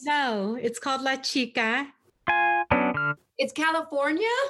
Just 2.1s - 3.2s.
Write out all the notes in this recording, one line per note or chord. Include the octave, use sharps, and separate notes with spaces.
F4 G#5
F#3 B3 C#4 D4
D3 F6